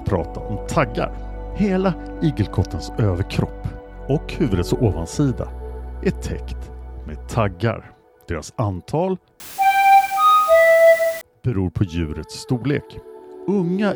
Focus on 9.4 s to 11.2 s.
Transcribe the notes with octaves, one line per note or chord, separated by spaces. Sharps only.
G5
D#6
E5